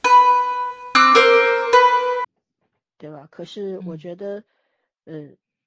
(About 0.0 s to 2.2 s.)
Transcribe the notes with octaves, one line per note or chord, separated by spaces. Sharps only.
B4
C4 D6 E6 F#6
A#4 C5
B4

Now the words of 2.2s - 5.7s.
对吧？可是我嗯觉得，呃，